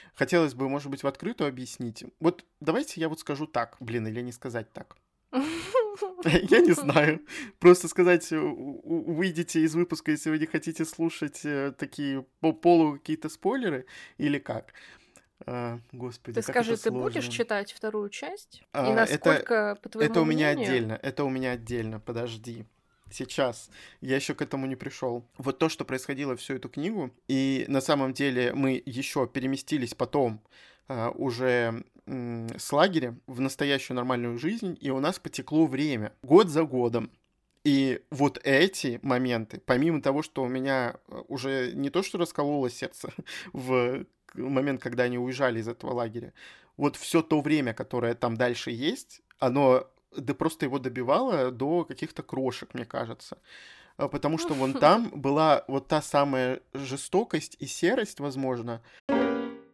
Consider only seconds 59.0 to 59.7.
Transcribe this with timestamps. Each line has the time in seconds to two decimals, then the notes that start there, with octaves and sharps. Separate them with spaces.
59.09 C#4
59.12 A#3
59.15 G4
59.18 B3
59.21 A#4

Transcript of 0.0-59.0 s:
хотелось бы, может быть, в открытую объяснить. Вот давайте я вот скажу так. Блин, или не сказать так. Я не знаю. Просто сказать, выйдите из выпуска, если вы не хотите слушать э, такие по полу какие-то спойлеры, или как. А, господи, ты скажи, ты сложно. будешь читать вторую часть? А, И насколько, это, по твоему Это у меня мнению... отдельно, это у меня отдельно, подожди. Сейчас. Я еще к этому не пришел. Вот то, что происходило всю эту книгу, и на самом деле мы еще переместились потом а, уже с лагеря в настоящую нормальную жизнь, и у нас потекло время, год за годом. И вот эти моменты, помимо того, что у меня э, уже не то, что раскололо сердце в момент, когда они уезжали из этого лагеря, вот все то время, которое там дальше есть, оно да просто его добивало до каких-то крошек, мне кажется. А, потому что вон там была вот та самая жестокость и серость, возможно,